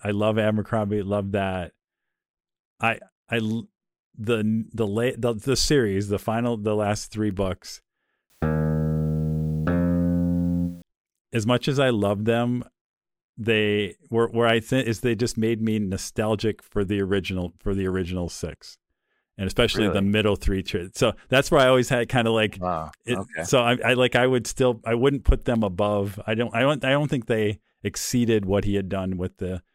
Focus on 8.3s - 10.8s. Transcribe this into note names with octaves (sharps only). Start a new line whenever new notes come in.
D#2
F2